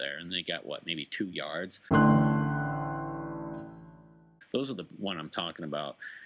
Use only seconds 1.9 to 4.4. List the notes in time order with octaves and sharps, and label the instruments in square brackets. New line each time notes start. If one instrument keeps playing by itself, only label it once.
[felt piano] A1 D3 A3 C6 F#6